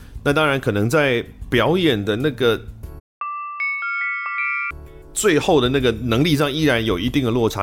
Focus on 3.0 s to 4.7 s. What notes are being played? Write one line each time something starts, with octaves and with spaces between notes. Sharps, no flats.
D6
C#7
F6
B6
D6
D7